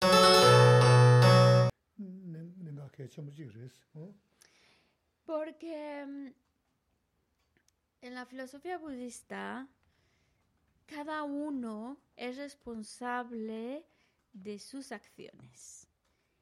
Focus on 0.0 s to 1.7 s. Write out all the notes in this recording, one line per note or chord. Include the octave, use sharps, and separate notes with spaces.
F#3
A4
F#4
A4
B2
B2
F#3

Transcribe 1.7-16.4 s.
내가 개체 뭐지 그랬어. 어? Porque mm, en la filosofía budista, cada uno es responsable de sus acciones.